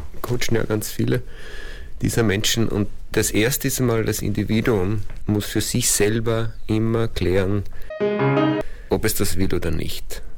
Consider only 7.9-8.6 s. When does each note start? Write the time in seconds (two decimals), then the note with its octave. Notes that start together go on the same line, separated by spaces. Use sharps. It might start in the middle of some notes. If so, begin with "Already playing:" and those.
Already playing: D#5
8.00 G#3
8.19 C#3
8.37 D#4